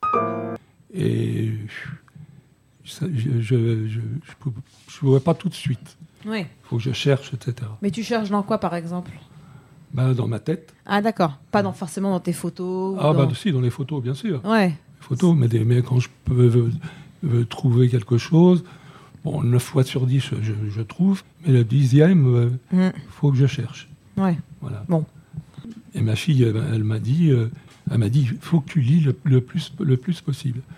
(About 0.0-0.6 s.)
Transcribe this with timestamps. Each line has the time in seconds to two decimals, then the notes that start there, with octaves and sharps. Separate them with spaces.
0.03 D#6
0.13 A2 F3 A#3 D6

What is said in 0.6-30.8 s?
et je je, je, pas tout de suite. Il faut que je cherche, etc. Mais tu cherches dans quoi, par exemple? Bah, dans ma tête. Ah, d'accord. Pas dans, forcément dans tes photos. Ah, dans- bah, si, dans les photos, bien sûr. Ouais. Les photos, mais, des, mais quand je peux veux- veux trouver quelque chose, bon, 9 fois sur 10, je, je- je trouve, mais le dixième, il Mm. faut que je cherche. Ouais. Voilà. Bon. Et ma fille, elle, elle m'a dit, euh, elle m'a dit, il faut que tu lis le, le plus, le plus possible.